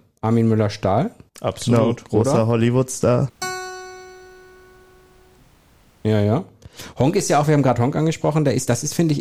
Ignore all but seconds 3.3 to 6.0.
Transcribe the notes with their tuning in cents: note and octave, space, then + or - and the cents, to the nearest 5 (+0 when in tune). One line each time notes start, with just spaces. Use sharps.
F#4 +0 F#5 +0